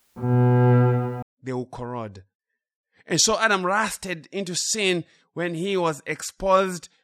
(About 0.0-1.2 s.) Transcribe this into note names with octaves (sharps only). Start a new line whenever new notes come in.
B2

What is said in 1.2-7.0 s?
They will corrode. And so Adam rusted into sin when he was exposed